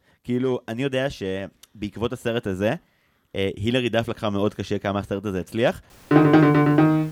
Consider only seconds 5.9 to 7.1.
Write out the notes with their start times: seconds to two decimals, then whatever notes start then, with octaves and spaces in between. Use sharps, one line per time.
6.11 D3
6.16 D#3
6.25 D3
6.33 D#3
6.42 D3
6.54 D3
6.66 D3
6.78 D#3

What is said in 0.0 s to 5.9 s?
כאילו, אני יודע שבעקבות הסרט הזה, אה, הילרי דף לקחה מאוד קשה כמה הסרט הזה הצליח.